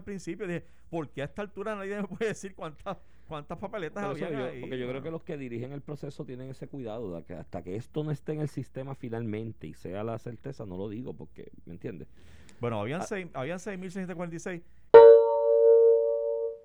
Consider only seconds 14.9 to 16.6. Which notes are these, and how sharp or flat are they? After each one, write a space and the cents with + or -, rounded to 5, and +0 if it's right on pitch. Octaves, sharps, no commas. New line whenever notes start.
A#4 -25 D5 -40